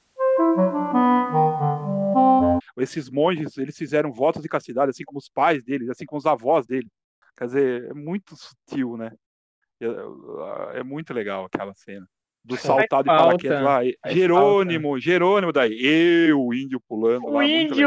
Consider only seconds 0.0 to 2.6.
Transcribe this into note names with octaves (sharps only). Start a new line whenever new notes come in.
C5
E4
F#3
D4
B3
D#3
D3
G3
C4
F2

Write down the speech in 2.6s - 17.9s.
esses monges, eles fizeram votos de castidade, assim como os pais deles, assim como os avós dele. Quer dizer, é muito sutil, né? É, é muito legal aquela cena. Do saltar de paraquedas lá. Jerônimo, Jerônimo daí. Eu, índio pulando O lá, muito índio.